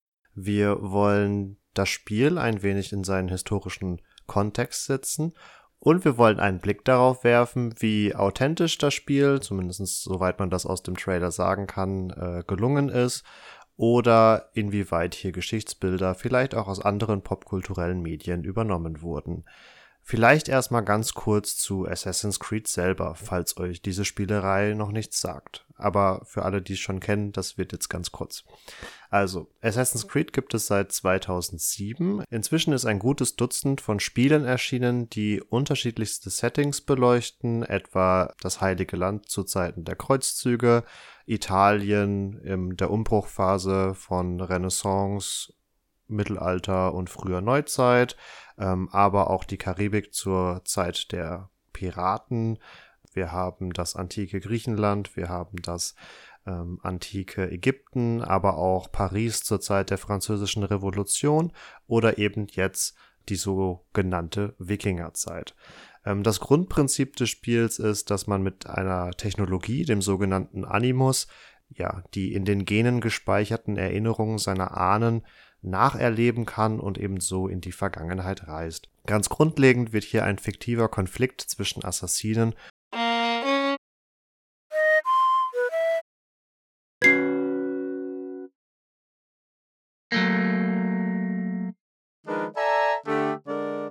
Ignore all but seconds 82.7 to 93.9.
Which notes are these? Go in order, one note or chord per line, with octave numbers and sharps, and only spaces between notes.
A#3
C#4
D#5
C6
B4
E5
C#4 F#4 B4 G#6 C7
F#3 A3 A#3
D#3 F3 G#3 D4 A#4 B4
A4 D5 E5 G#5 A#5
D3 A3 G4
D3 G#3 A#4 D5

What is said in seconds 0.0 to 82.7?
Wir wollen das Spiel ein wenig in seinen historischen Kontext setzen und wir wollen einen Blick darauf werfen, wie authentisch das Spiel, zumindest soweit man das aus dem Trailer sagen kann, äh, gelungen ist oder inwieweit hier Geschichtsbilder vielleicht auch aus anderen popkulturellen Medien übernommen wurden. Vielleicht erstmal ganz kurz zu Assassin's Creed selber, falls euch diese Spielerei noch nichts sagt. Aber für alle, die es schon kennen, das wird jetzt ganz kurz. Also, Assassin's Creed gibt es seit 2007. Inzwischen ist ein gutes Dutzend von Spielen erschienen, die unterschiedlichste Settings beleuchten, etwa das Heilige Land zu Zeiten der Kreuzzüge, Italien in der Umbruchphase von Renaissance, Mittelalter und früher Neuzeit, ähm, aber auch die Karibik zur Zeit der Piraten. Wir haben das antike Griechenland, wir haben das ähm, antike Ägypten, aber auch Paris zur Zeit der französischen Revolution oder eben jetzt die sogenannte Wikingerzeit. Ähm, das Grundprinzip des Spiels ist, dass man mit einer Technologie, dem sogenannten Animus, ja, die in den Genen gespeicherten Erinnerungen seiner Ahnen nacherleben kann und ebenso in die Vergangenheit reist. Ganz grundlegend wird hier ein fiktiver Konflikt zwischen Assassinen